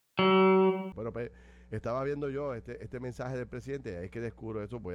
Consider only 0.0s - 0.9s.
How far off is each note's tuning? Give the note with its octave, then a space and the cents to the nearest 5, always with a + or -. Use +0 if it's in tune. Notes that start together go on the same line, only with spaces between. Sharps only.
F#3 +40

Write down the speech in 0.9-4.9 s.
Bueno, pues estaba viendo yo este, este mensaje del presidente y ahí es que descubro eso, voy